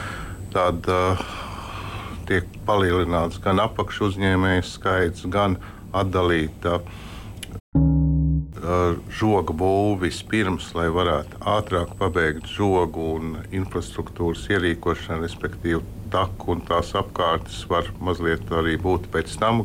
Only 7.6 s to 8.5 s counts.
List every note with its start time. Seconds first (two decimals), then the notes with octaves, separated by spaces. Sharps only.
7.75 C#2 D#3 C#4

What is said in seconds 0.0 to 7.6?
Tad uh, tiek palielināts gan apakšu uzņēmēju skaits, gan atdalīta uh,